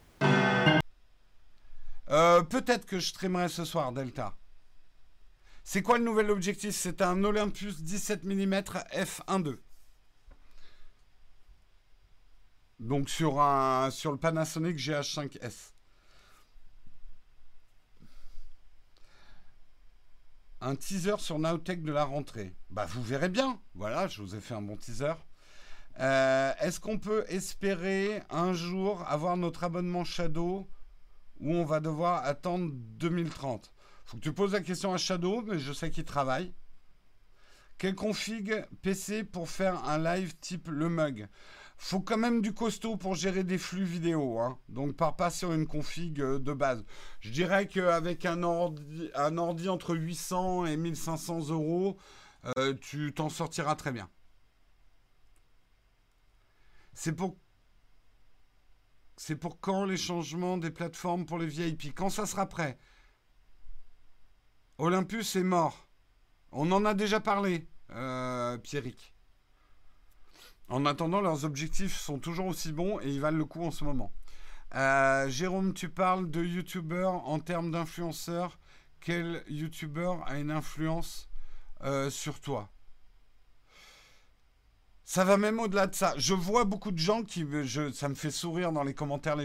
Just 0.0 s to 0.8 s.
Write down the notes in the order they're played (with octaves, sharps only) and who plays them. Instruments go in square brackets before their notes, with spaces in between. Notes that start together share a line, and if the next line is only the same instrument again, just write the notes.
[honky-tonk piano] C2 B2
[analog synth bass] D#3 [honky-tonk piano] G6 C7 F7